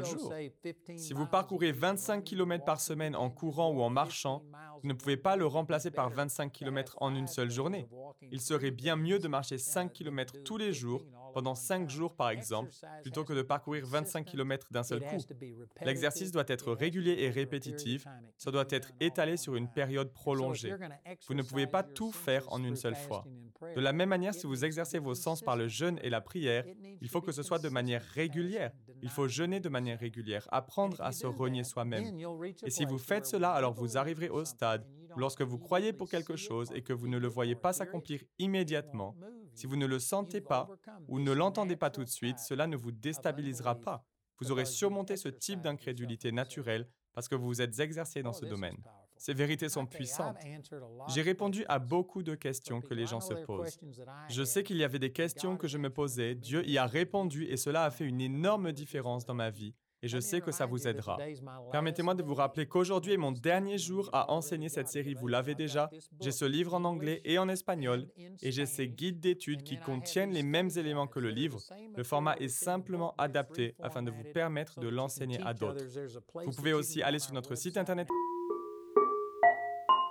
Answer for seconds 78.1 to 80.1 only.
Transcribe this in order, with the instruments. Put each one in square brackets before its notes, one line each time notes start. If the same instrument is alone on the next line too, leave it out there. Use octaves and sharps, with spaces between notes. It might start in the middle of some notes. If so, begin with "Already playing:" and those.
Already playing: [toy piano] F4
G#4
G#4
F5
C6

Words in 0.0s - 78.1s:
jour. Si vous parcourez 25 km par semaine en courant ou en marchant, vous ne pouvez pas le remplacer par 25 km en une seule journée. Il serait bien mieux de marcher 5 km tous les jours, pendant 5 jours par exemple, plutôt que de parcourir 25 km d'un seul coup. L'exercice doit être régulier et répétitif, ça doit être étalé sur une période prolongée. Vous ne pouvez pas tout faire en une seule fois. De la même manière, si vous exercez vos sens par le jeûne et la prière, il faut que ce soit de manière régulière. Il faut jeûner de manière régulière, apprendre à se renier soi-même. Et si vous faites cela, alors vous arriverez au stade où lorsque vous croyez pour quelque chose et que vous ne le voyez pas s'accomplir immédiatement, si vous ne le sentez pas ou ne l'entendez pas tout de suite, cela ne vous déstabilisera pas. Vous aurez surmonté ce type d'incrédulité naturelle parce que vous vous êtes exercé dans ce domaine. Ces vérités sont puissantes. J'ai répondu à beaucoup de questions que les gens se posent. Je sais qu'il y avait des questions que je me posais, Dieu y a répondu et cela a fait une énorme différence dans ma vie et je sais que ça vous aidera. Permettez-moi de vous rappeler qu'aujourd'hui est mon dernier jour à enseigner cette série. Vous l'avez déjà. J'ai ce livre en anglais et en espagnol et j'ai ces guides d'études qui contiennent les mêmes éléments que le livre. Le format est simplement adapté afin de vous permettre de l'enseigner à d'autres. Vous pouvez aussi aller sur notre site Internet